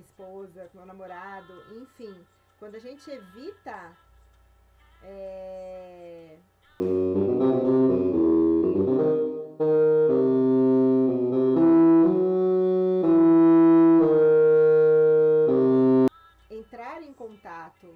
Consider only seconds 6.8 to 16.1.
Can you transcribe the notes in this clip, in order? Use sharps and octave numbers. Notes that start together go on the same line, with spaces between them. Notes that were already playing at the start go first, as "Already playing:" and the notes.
Already playing: F#2
G2
B2
C3
B2
C3
F#2
E2
F#2
G2
C3
D#3
D#3
C3
B2
C3
E3
F#3
E3
D#3
C3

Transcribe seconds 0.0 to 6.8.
esposa, com meu namorado, enfim, quando a gente evita é,